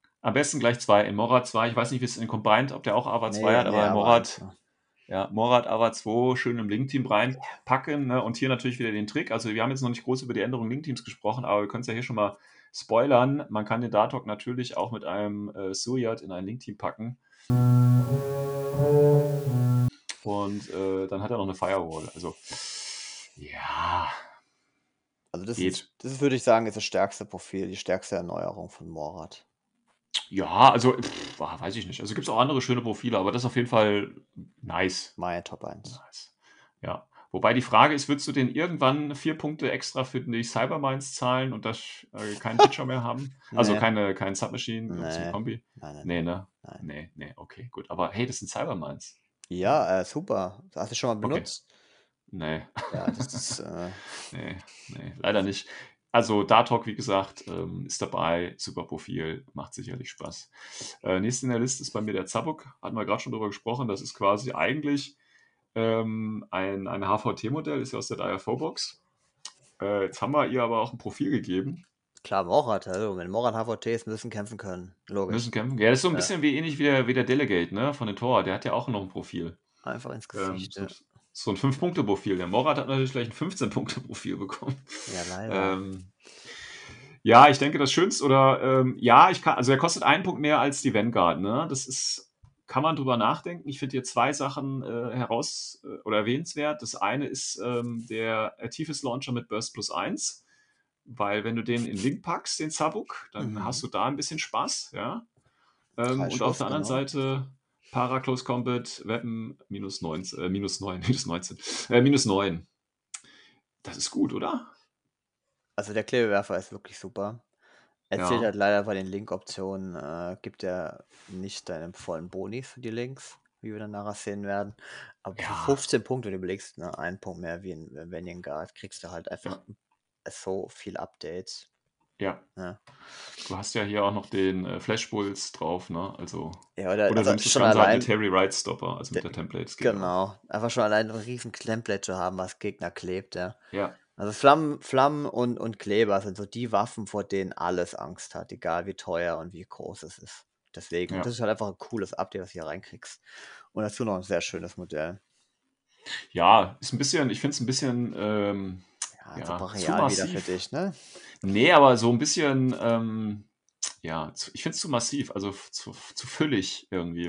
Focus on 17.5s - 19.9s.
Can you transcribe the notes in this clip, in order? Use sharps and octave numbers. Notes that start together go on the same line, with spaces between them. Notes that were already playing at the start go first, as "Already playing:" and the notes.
Already playing: B2
C#3
D3
C#3
B2